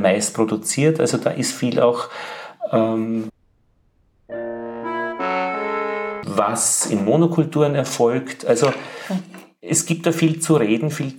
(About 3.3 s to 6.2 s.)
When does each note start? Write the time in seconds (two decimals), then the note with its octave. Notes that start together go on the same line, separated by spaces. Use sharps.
4.30 A#2 F4 D5 D#5
4.83 E4 F4
5.19 F#3 C#4 A4
5.54 G#3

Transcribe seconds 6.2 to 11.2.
was in Monokulturen erfolgt. Also es gibt da viel zu reden, viel